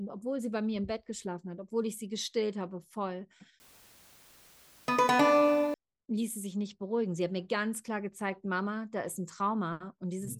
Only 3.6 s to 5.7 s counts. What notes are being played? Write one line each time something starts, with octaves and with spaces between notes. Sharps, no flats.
B3
B4
B3
D4